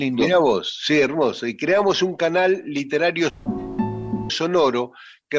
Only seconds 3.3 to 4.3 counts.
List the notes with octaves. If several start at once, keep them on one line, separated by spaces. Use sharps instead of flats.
A1 A2 F#3
A1 A2 F#3 A5
A2 F#3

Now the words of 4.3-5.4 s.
sonoro que